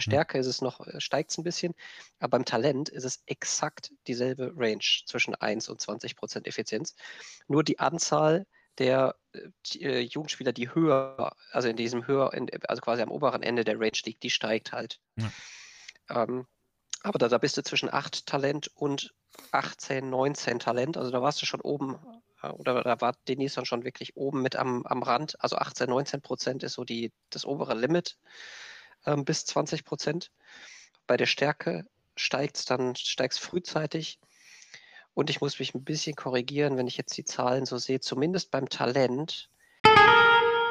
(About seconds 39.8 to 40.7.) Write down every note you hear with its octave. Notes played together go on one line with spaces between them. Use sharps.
A4
G#4
A#4